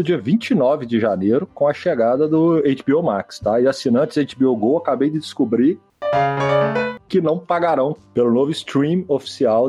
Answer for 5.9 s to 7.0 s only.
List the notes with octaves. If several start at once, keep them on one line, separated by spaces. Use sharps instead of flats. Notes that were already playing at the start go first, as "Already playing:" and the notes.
D5
C#3 F5
C#3 C#5
D5
A3
B4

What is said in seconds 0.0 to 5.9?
dia 29 de janeiro, com a chegada do HBO Max, tá? E assinantes HBO Go, acabei de descobrir